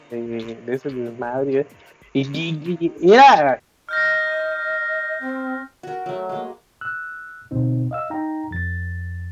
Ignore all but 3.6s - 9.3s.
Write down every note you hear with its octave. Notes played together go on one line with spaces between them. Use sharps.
D#5 F6 G6 A#6
C4
F#4 A#4
F#3 A3
G#3 A#3
E6 F#6
D2 B2 C4 D#4
D#5 F5 E6
D#4 G5 A#5
F2 A6